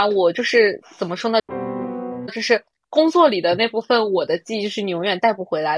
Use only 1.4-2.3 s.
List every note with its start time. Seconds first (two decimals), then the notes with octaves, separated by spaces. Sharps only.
1.49 B2 G3 C4 F#4 C5
1.79 F#3 B3 F#4
2.11 B2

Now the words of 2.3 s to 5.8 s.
就是工作里的那部分，我的记忆就是你永远带不回来。